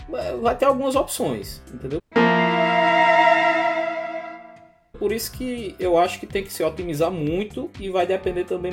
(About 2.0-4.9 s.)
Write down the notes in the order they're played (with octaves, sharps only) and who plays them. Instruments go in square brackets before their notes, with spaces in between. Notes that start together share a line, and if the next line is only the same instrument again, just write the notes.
[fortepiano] F3 A#3 [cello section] E4 E5 F5 [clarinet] A#5